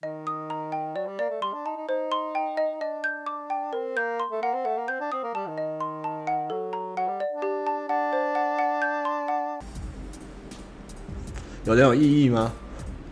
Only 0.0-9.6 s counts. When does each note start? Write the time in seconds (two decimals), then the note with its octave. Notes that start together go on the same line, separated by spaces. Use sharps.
0.03 D#3 D#5
0.27 D#6
0.50 A#5
0.72 G5
0.95 F#3 D5
1.07 G3
1.19 A#3 D5
1.30 A3
1.42 G3 C6
1.53 D4
1.66 D#4 A5
1.76 D#4
1.88 D#4 C5
2.12 C6
2.35 G5
2.57 D#5
2.80 D4 D#5
3.04 G6
3.26 D6
3.50 G5
3.73 C4 A#4
3.97 A#3 G6
4.20 C6
4.31 A3
4.42 A#3 F#5
4.54 C4
4.65 A3 F#5
4.78 A#3
4.88 C4 G6
5.00 D4
5.12 C4 D#6
5.23 A#3
5.35 G3 A5
5.47 D#3
5.58 D#5
5.80 C6
6.04 A5
6.27 F#5
6.50 F#3 A4
6.73 A#5
6.97 F#3 F#5
7.08 G3
7.20 D5
7.32 D4
7.42 G4
7.67 A5
7.89 D4 F#5
8.13 C5
8.35 F#5
8.59 F#5
8.82 G6
9.05 C6
9.28 F#5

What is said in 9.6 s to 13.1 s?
有点有意义吗？